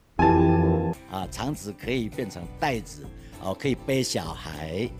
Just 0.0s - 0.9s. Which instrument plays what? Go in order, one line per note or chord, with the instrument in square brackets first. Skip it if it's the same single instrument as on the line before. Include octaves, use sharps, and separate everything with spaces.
[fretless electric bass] F2 E3 [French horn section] E4 G4 [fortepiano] G#5 A5
[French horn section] D#2 F4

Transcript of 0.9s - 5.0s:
啊，肠子可以变成袋子哦，可以背小孩。